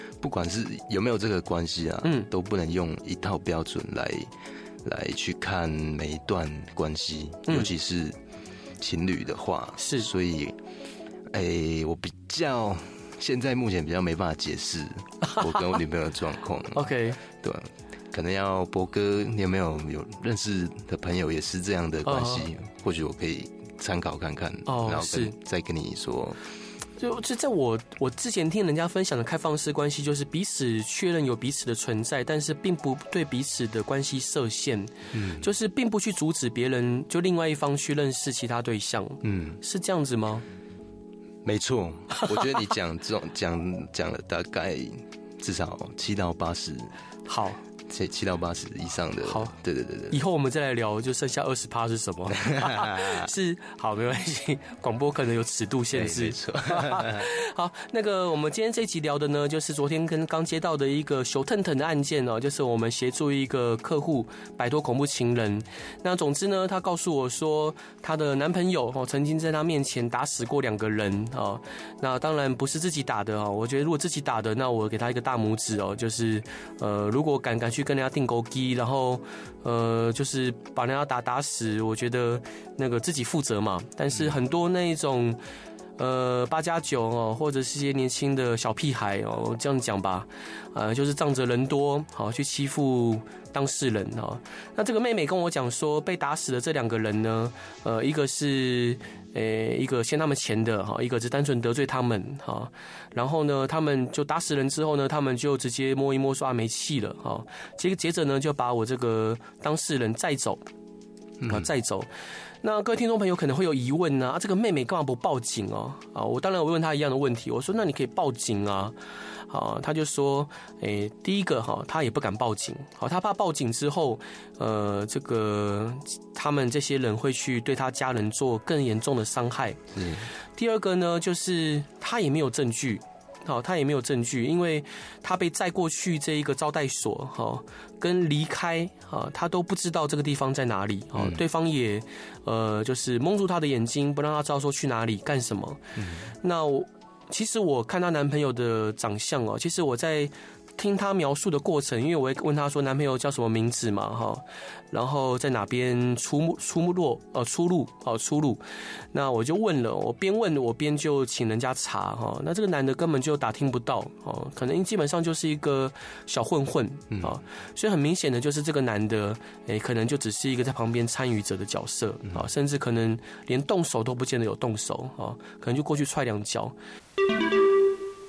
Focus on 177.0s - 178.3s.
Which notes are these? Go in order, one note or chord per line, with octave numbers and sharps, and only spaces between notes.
G4
A3
E4
G4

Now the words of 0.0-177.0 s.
不管是有没有这个关系啊，嗯，都不能用一套标准来来去看每一段关系，嗯、尤其是情侣的话，是，所以。哎、欸，我比较现在目前比较没办法解释我跟我女朋友的状况。OK，对，可能要博哥，你有没有有认识的朋友也是这样的关系？Uh. 或许我可以参考看看，uh. 然后跟再跟你说。就就在我我之前听人家分享的开放式关系，就是彼此确认有彼此的存在，但是并不对彼此的关系设限，嗯，就是并不去阻止别人就另外一方去认识其他对象，嗯，是这样子吗？没错，我觉得你讲这种讲讲了大概至少七到八十，好。七七到八十以上的，好，对对对对。以后我们再来聊，就剩下二十趴是什么？是好，没关系。广播可能有尺度限制。好，那个我们今天这一集聊的呢，就是昨天跟刚接到的一个熊腾腾的案件哦，就是我们协助一个客户摆脱恐怖情人。那总之呢，她告诉我说，她的男朋友哦曾经在她面前打死过两个人哦。那当然不是自己打的哦，我觉得如果自己打的，那我给他一个大拇指哦。就是呃，如果敢敢去。去跟人家定钩机，然后呃，就是把人家打打死，我觉得那个自己负责嘛。但是很多那一种呃八加九哦，或者是一些年轻的小屁孩哦，这样讲吧，呃，就是仗着人多好去欺负当事人哦。那这个妹妹跟我讲说，被打死的这两个人呢，呃，一个是。诶，一个欠他们钱的哈，一个是单纯得罪他们哈，然后呢，他们就打死人之后呢，他们就直接摸一摸说没气了哈，接接着呢就把我这个当事人载走，啊再走。那各位听众朋友可能会有疑问呢，啊，这个妹妹干嘛不报警哦？啊，我当然我问她一样的问题，我说那你可以报警啊，啊，她就说，诶，第一个哈，她也不敢报警，好，她怕报警之后，呃，这个他们这些人会去对她家人做更严重的伤害。嗯。第二个呢，就是她也没有证据。好，他也没有证据，因为他被载过去这一个招待所，哈，跟离开，哈，他都不知道这个地方在哪里，哦，对方也，呃，就是蒙住他的眼睛，不让他知道说去哪里干什么。嗯，那我其实我看她男朋友的长相哦，其实我在。听他描述的过程，因为我会问他说男朋友叫什么名字嘛，哈，然后在哪边出出没呃出入哦出入，那我就问了，我边问我边就请人家查哈，那这个男的根本就打听不到哦，可能基本上就是一个小混混啊，所以很明显的就是这个男的诶，可能就只是一个在旁边参与者的角色啊，甚至可能连动手都不见得有动手啊，可能就过去踹两脚，